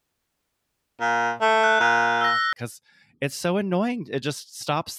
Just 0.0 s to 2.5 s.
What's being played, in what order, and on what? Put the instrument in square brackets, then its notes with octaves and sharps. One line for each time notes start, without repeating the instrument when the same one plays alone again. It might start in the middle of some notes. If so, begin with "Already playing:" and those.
[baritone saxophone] A#2
A3
[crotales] F#6
[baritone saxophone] A#2
[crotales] E6 A#6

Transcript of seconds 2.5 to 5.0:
because it's so annoying. It just stops